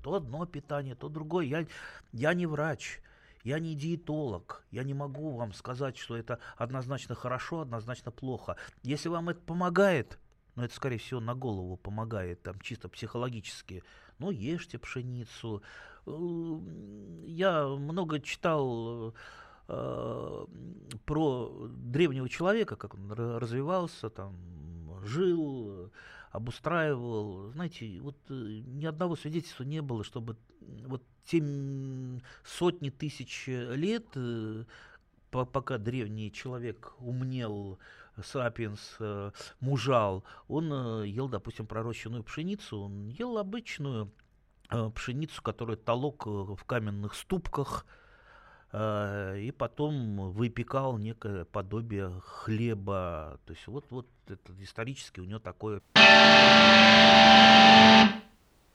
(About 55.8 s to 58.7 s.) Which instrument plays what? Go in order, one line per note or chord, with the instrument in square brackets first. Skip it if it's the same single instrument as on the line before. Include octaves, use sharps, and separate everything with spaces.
[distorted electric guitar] G3 A3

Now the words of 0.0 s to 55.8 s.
то одно питание, то другое. Я, я не врач. Я не диетолог, я не могу вам сказать, что это однозначно хорошо, однозначно плохо. Если вам это помогает, но это, скорее всего, на голову помогает, там, чисто психологически. Ну, ешьте пшеницу. Э, я много читал э, про древнего человека, как он развивался, там, жил, обустраивал. Знаете, вот э, ни одного свидетельства не было, чтобы вот те сотни тысяч лет, э, пока древний человек умнел, сапиенс, э, мужал, он ел, допустим, пророщенную пшеницу, он ел обычную пшеницу, которая толок в каменных ступках, Э, и потом выпекал некое подобие хлеба. То есть вот, вот это исторически у него такое